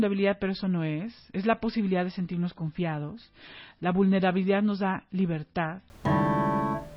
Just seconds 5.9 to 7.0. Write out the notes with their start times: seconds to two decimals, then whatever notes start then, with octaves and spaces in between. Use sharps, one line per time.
6.05 C#2 D#3 G3 A3 D#4 E4 B5